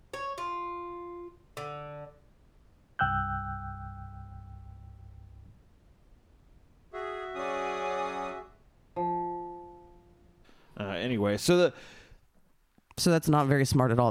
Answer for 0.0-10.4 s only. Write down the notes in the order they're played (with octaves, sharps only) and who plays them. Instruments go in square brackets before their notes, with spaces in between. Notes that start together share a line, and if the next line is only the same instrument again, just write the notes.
[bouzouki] C#5
F4
D3
[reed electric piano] C2 G2 G5 E6 F#6 G6
[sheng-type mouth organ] F#4 E5 [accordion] G#4
[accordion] F#3 C#4 D#6 [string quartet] G#4 D5
[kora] F3